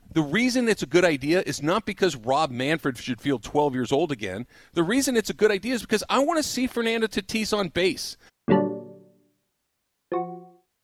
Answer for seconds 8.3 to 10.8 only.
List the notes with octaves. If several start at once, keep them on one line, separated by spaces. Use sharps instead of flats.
A#2 D3 F#3 G3 D4
F3 F#4